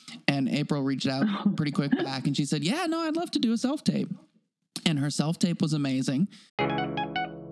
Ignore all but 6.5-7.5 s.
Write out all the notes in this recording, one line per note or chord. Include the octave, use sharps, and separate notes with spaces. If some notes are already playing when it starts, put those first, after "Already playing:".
C#2 C#3 E3 G#4
G#5
F#5
G#5
F#5